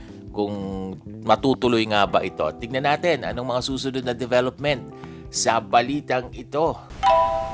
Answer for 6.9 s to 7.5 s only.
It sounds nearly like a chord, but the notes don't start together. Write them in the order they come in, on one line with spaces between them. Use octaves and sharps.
G5 B5 E5